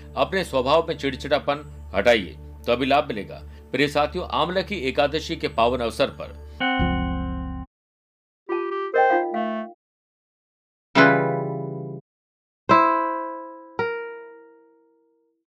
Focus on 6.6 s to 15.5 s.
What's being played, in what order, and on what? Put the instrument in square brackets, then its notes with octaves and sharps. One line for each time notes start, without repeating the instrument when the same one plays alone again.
[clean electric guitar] C4 F#5
[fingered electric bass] F#1 C#2 F3
[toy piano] F4 A5 [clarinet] G4
[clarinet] G4
[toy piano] A#4 D#5 G5 [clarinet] C5
[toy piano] D#4 F4 F5
[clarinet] A3 [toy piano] F5
[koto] C#3 E3 G3 E4 F4 B4
[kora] E4 C5
A#4